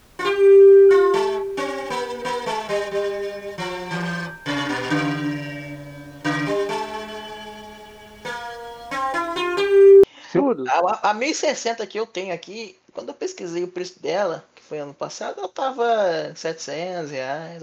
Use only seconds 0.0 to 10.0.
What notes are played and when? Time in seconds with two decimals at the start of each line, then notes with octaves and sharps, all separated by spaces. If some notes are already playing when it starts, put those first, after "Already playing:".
0.19 F4
0.25 G4
0.91 F4
1.14 G#3
1.57 C4
1.90 A#3
2.25 A#3
2.46 G#3
2.69 G3
2.91 G3
3.58 F3
3.91 E3
4.46 C3
4.69 A#2
4.90 C#3
6.24 C#3
6.47 G3
6.69 G#3
8.25 A#3
8.91 C4
9.14 E4
9.36 F4
9.57 G4